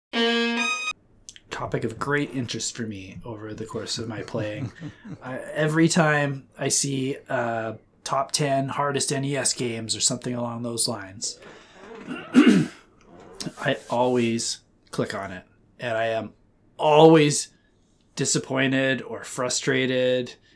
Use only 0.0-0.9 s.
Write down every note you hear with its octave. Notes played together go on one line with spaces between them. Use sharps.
A#3
D#6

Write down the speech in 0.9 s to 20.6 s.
topic of great interest for me over the course of my playing. I, every time I see uh, top 10 hardest NES games or something along those lines, I always click on it. And I am always disappointed or frustrated.